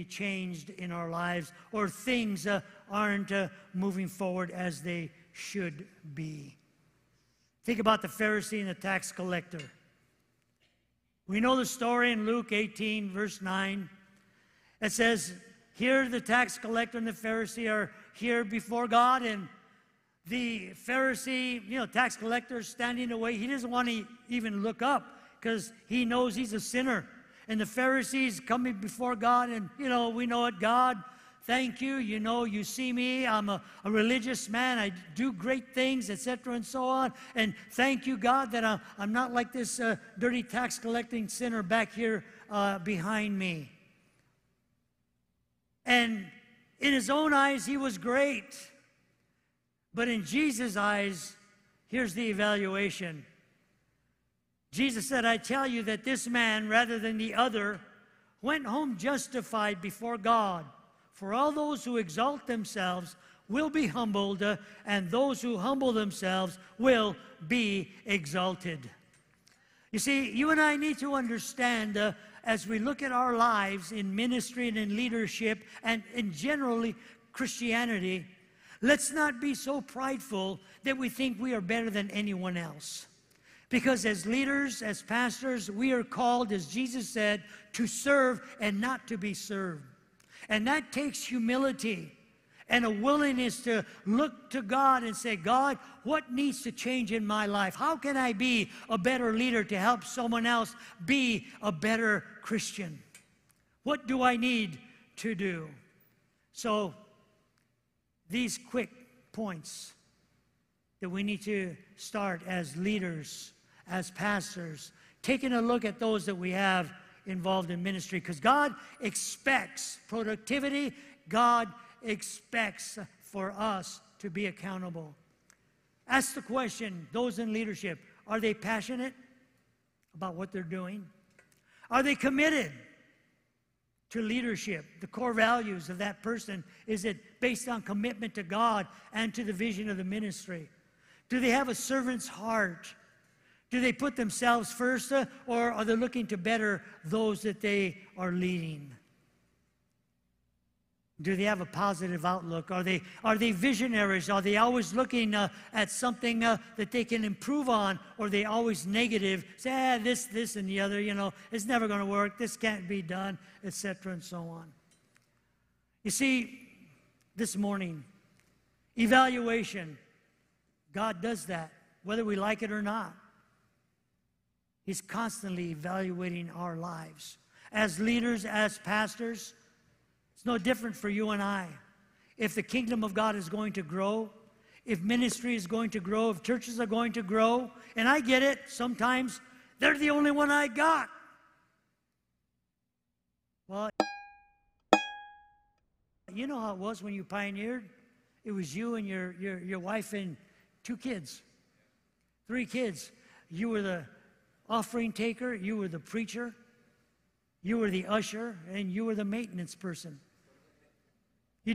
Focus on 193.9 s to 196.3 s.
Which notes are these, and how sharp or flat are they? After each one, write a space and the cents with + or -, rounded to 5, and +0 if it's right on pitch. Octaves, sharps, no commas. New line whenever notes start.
G#5 -35
G#5 -10